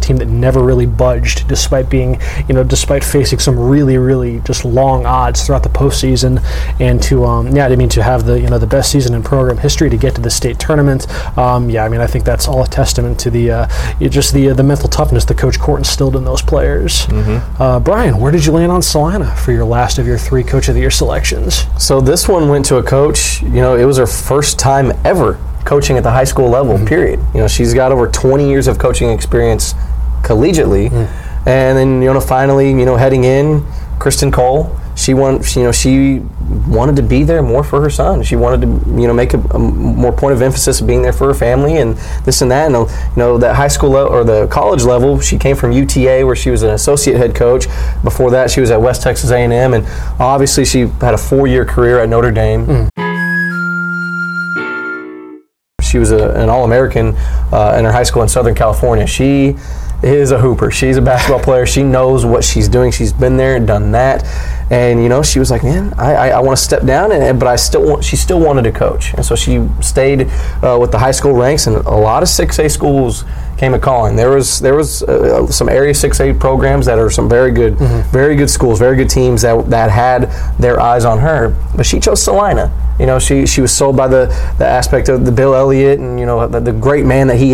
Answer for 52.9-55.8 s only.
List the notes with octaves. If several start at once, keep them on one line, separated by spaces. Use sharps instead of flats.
F3 F4 G#4 B5
G#6
F6
D#4 F#4 A4